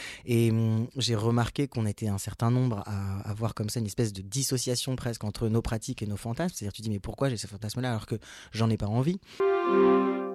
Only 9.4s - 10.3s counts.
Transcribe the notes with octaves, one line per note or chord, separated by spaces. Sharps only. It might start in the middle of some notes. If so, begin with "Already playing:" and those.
Already playing: F4 G4
G3 C4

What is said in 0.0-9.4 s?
Et hum, j'ai remarqué qu'on était un certain nombre à avoir comme ça une espèce de dissociation presque entre nos pratiques et nos fantasmes. C'est-à-dire tu dis mais pourquoi j'ai ce fantasme-là alors que j'en ai pas envie,